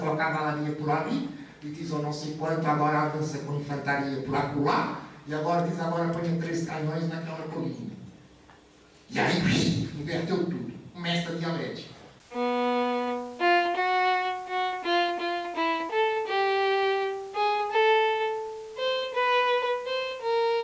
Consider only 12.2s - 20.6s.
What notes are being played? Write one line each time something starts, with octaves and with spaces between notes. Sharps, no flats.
B3
F4
F#4
F#4
F4
F4
E4
A4
G4
G#4
A4
C5
B4
C5
A#4